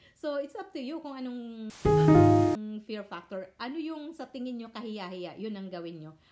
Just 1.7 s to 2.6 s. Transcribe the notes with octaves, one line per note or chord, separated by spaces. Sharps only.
D#3 G#4
D#4
G#2 F4